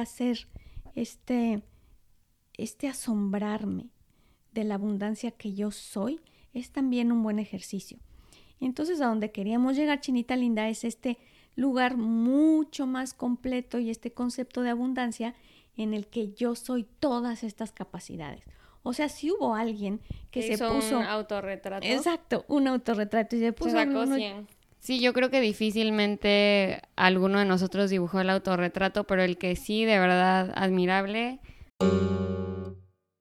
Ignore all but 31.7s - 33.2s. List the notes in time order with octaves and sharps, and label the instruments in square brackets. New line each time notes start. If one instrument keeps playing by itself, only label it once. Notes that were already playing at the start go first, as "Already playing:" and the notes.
[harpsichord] F#2 [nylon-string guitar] G3